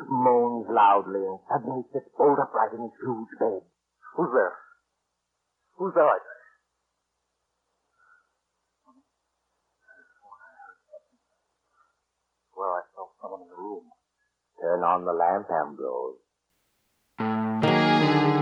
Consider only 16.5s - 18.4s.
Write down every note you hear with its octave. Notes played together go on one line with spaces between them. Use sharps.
A2
D#3 F#3 A#3 G#4
D3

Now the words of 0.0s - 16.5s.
moans loudly, and suddenly sits bolt upright in his huge bed. Who's there? Who's there? Where I saw someone in the room. Turn on the lamp, Ambrose.